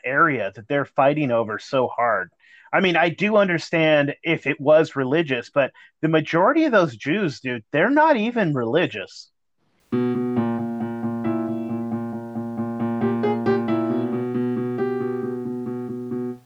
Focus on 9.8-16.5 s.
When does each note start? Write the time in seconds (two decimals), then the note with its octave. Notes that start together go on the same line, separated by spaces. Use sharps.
9.92 B2
10.15 B2
10.36 A#2
10.58 A#2
10.80 A#2
11.03 A#2
11.24 A#2 E4
11.48 A#2
11.69 A#2
11.91 A#2
12.13 A#2
12.35 A#2
12.57 A#2
12.80 A#2
13.01 A#2 G4
13.23 A#2 G#4
13.46 A#2 G4
13.68 A#2 E4
13.90 B2
14.12 B2
14.34 B2
14.56 B2
14.78 B2 G4
15.00 B2
15.23 B2
15.45 B2
15.66 B2
15.89 B2
16.11 B2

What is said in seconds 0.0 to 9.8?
area that they're fighting over so hard? I mean i do understand if it was religious but the majority of those jews dude they're not even religious.